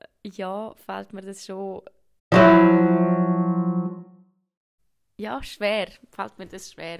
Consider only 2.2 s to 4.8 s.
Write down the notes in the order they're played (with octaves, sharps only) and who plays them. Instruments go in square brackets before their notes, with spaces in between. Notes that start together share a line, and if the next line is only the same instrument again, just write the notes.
[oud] F3 F#3 E4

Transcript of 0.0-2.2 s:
ja, fällt mir das schon,